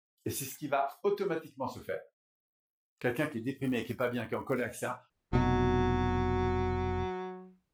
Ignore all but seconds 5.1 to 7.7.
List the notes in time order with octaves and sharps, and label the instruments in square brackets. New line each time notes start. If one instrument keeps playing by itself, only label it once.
[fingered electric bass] F1 B2 [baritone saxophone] F#3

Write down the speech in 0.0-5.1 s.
et c'est ce qui va automatiquement se faire. Quelqu'un qui est déprimé, qui est pas bien, qui est en colère, etc.,